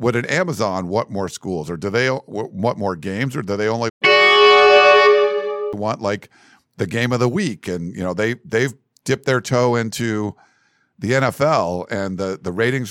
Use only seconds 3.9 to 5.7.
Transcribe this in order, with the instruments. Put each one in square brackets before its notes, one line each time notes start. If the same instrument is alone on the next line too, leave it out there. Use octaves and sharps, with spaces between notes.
[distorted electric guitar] F#4 [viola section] G#4 D5